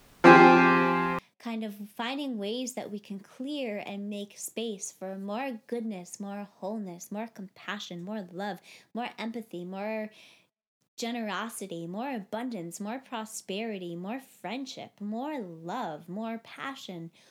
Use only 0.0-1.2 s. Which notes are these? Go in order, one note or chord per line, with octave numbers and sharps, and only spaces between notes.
F3 C4 G4 C5 G#5